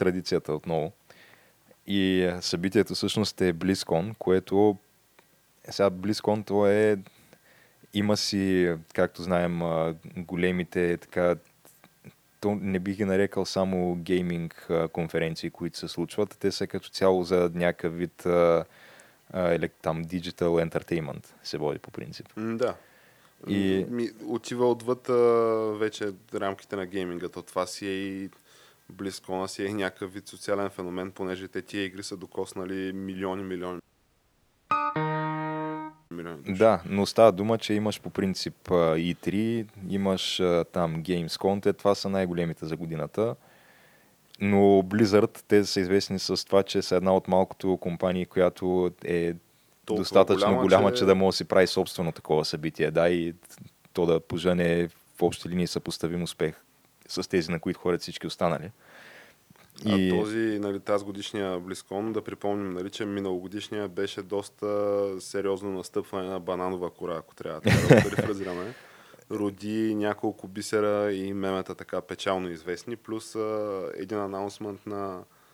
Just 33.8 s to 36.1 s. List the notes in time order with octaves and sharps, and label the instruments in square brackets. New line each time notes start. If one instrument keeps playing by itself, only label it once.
[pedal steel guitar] D4 [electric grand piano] D#6
[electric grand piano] D#3 [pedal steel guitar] D#4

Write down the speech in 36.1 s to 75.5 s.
милиони души. Да, но става дума, че имаш по принцип а, E3, имаш там Gamescom, те това са най-големите за годината. Но Blizzard, те са известни с това, че са една от малкото компании, която е Толкова достатъчно голяма, голяма че... че да може да си прави собствено такова събитие. Да, и то да пожене в общи линии съпоставим успех с тези, на които ходят всички останали. И... А този, нали, тази годишния Близкон, да припомним, нали, че миналогодишния беше доста сериозно настъпване на бананова кора, ако трябва така да го перифразираме. Роди няколко бисера и мемета така печално известни, плюс а, един анаунсмент на